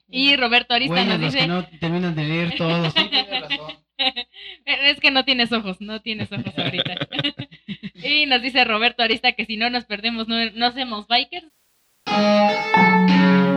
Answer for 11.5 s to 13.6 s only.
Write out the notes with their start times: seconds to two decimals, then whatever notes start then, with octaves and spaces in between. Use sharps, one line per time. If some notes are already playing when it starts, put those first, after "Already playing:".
12.08 G#3 G#4
12.49 A4
12.74 F#3 A5
13.09 C#3